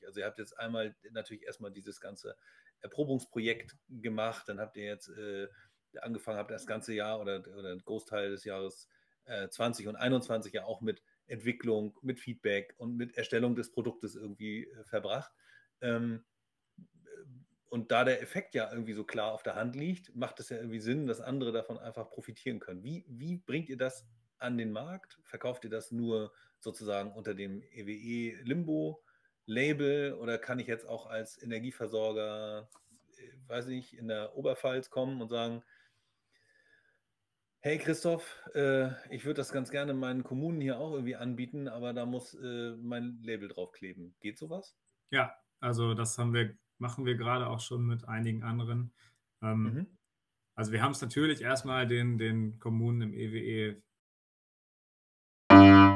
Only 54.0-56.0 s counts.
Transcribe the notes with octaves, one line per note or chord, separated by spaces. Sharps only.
G2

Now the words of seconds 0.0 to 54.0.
Also ihr habt jetzt einmal natürlich erstmal dieses ganze Erprobungsprojekt gemacht, dann habt ihr jetzt äh, angefangen, habt das ganze Jahr oder, oder einen Großteil des Jahres äh, 20 und 21 ja auch mit Entwicklung, mit Feedback und mit Erstellung des Produktes irgendwie äh, verbracht. Ähm, und da der Effekt ja irgendwie so klar auf der Hand liegt, macht es ja irgendwie Sinn, dass andere davon einfach profitieren können. Wie, wie bringt ihr das an den Markt? Verkauft ihr das nur sozusagen unter dem EWE Limbo Label oder kann ich jetzt auch als Energieversorger, äh, weiß ich, in der Oberpfalz kommen und sagen, Hey Christoph, äh, ich würde das ganz gerne meinen Kommunen hier auch irgendwie anbieten, aber da muss äh, mein Label draufkleben. Geht sowas? Ja, also das haben wir, machen wir gerade auch schon mit einigen anderen. Ähm, mhm. Also wir haben es natürlich erstmal den, den Kommunen im EWE, e,